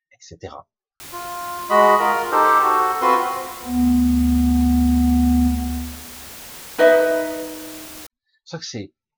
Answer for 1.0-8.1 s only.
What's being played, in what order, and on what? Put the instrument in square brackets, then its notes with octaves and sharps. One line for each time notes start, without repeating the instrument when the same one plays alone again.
[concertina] F4
G#3 F#4 D#5 B5
F4 A#4
D#4 G4 A4 C5
F#4 A4
C4 F4 F#4 B4 C6
[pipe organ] D2 B3
[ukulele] D#4 B4 D#5 E5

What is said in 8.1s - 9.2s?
ça que c'est,